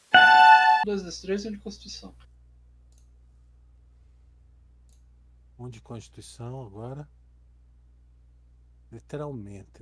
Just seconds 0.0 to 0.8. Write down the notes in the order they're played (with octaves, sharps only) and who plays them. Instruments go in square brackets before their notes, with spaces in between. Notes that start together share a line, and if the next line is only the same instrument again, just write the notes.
[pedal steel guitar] F#5 [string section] A5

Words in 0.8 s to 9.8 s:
dois de destreza e um de constituição. Um de Constituição agora. Literalmente,